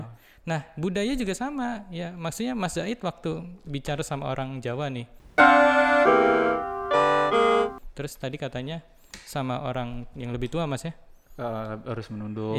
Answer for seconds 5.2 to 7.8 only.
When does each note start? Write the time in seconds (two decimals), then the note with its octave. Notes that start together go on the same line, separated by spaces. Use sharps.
5.38 C4 D4 F5 F#5
6.05 E2 E3 A#3 G4
6.92 D3 B4 D5
7.32 G#3 A#3 G#4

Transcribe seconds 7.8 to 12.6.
terus tadi katanya sama orang yang lebih tua Mas ya. Eh, harus menunduk.